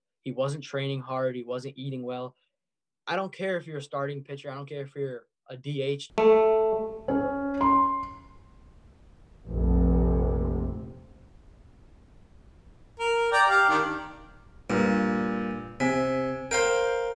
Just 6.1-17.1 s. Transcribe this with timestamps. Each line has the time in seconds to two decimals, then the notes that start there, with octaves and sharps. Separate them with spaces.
6.18 A3
7.08 C#4
7.61 C6
9.47 F1 A#1 F2 C3
13.00 A#4
13.32 D5 G5 A#5
13.48 G4 F5
13.69 D#3 D4
14.70 G2 A#2
15.80 C3 G#5 B6
16.51 A#4 C5 F5 G5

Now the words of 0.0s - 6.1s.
he wasn't training hard. He wasn't eating well. I don't care if you're a starting pitcher. I don't care if you're a DH.